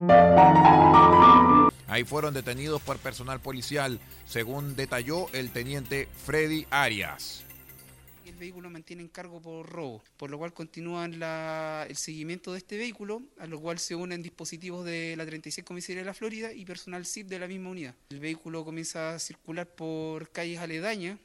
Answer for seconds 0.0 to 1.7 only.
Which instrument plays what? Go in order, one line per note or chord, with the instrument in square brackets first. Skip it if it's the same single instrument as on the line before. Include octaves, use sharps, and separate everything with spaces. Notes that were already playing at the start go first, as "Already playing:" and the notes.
Already playing: [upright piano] F3
F2 D5 F5
D#3 F#5 A#5
A#5
F2 G#5 B5
B5
F2 A#5 D6
B5
B3 A#5 D6
D3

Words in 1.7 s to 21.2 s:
Ahí fueron detenidos por personal policial, según detalló el teniente Freddy Arias el vehículo mantiene encargo por robo, por lo cual continúan el seguimiento de este vehículo, a lo cual se unen dispositivos de la 36 Comisaría de la Florida y personal CIP de la misma unidad. El vehículo comienza a circular por calles aledañas,